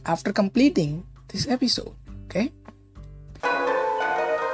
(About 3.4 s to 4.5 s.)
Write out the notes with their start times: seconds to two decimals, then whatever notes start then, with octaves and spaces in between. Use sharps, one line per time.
3.43 F3 C#4 G#4 B4
3.67 A4 B4 C5 A5
4.00 F3 F#5
4.16 A#4 D#5
4.38 A#4 C5